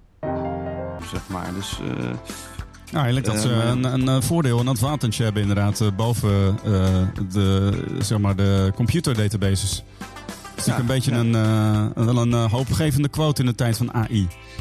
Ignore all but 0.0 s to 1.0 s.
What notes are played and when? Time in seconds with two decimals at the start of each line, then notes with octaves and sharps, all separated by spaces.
0.23 F2 C3 D#3 D#5
0.45 F5
0.66 D#5
0.78 C5